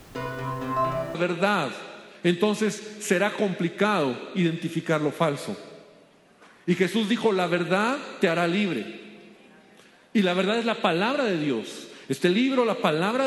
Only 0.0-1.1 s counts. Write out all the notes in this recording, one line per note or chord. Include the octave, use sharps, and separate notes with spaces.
C3 B4
C3
C3 C5
E5
E3
D5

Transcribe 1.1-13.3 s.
verdad, entonces será complicado identificar lo falso. Y Jesús dijo, la verdad te hará libre. Y la verdad es la palabra de Dios. Este libro, la palabra